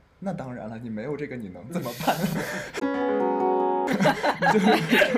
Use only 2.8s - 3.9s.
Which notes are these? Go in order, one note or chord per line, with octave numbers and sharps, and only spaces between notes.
C#4 B4
B3
G#4
G#3
F#3
F#3
G#4